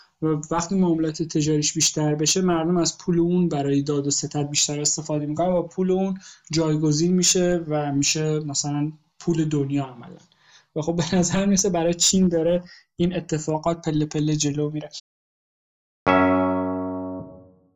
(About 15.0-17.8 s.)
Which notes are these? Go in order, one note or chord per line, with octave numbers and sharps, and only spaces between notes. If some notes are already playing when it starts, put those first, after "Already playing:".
F#2 C#4 E5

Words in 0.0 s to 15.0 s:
و وقتی معاملات تجاریش بیشتر بشه مردم از پول اون برای داد و ستد بیشتر استفاده می‌کنن و پول اون جایگزین میشه و میشه مثلا پول دنیا عملا. و خب به نظر میسه برای چین داره این اتفاقات پله پله جلو میره.